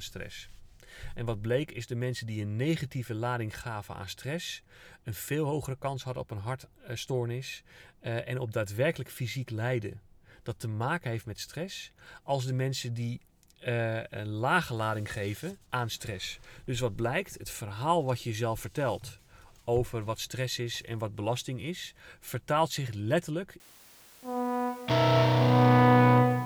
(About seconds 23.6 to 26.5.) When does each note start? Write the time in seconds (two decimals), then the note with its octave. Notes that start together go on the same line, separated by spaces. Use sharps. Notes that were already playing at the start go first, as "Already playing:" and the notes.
24.25 B3
24.89 B2 D#4 A#4 E5
25.39 B3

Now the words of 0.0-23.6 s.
stress. En wat bleek is de mensen die een negatieve lading gaven aan stress, een veel hogere kans hadden op een hartstoornis eh, en op daadwerkelijk fysiek lijden. Dat te maken heeft met stress, als de mensen die eh, een lage lading geven aan stress. Dus wat blijkt, het verhaal wat je zelf vertelt over wat stress is en wat belasting is, vertaalt zich letterlijk